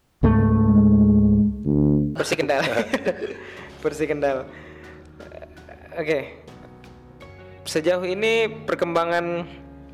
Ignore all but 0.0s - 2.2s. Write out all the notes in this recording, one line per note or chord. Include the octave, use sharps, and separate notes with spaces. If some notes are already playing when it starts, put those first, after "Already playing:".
C#2 G#2 A3
G#3
D2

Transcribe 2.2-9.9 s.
Persi Kendal. Persi Kendal. Oke. Sejauh ini perkembangan